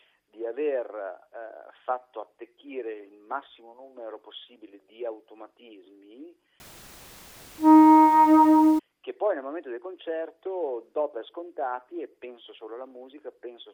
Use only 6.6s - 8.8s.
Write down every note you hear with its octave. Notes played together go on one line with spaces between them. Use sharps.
D#4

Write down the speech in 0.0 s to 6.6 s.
di aver eh, fatto attecchire il massimo numero possibile di automatismi